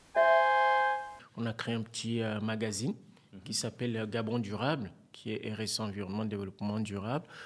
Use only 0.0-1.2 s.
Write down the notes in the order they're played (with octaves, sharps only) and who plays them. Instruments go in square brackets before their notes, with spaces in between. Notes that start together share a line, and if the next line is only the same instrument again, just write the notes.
[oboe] C5 [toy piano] E5 [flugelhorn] G#5